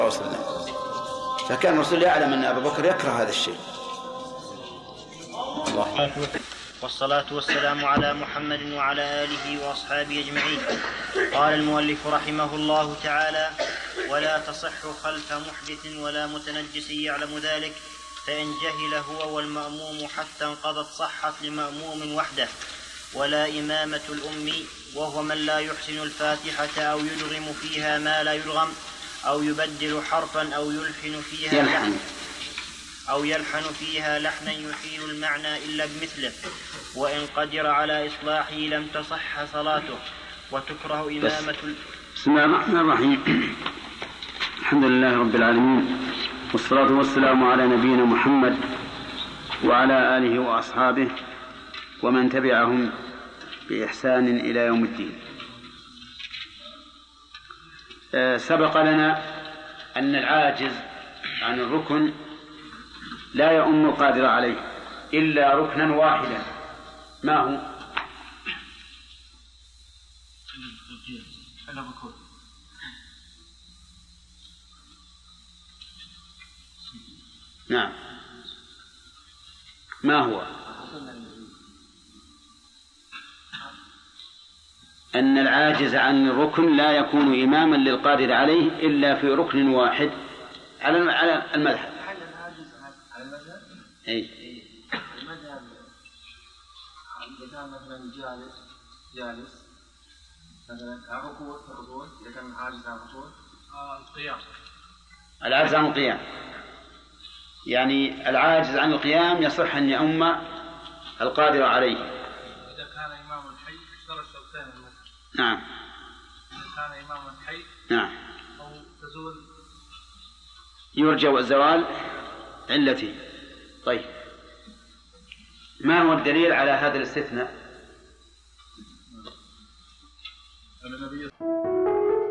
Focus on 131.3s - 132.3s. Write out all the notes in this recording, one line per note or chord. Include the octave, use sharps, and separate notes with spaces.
E4
F#4
G#4
A4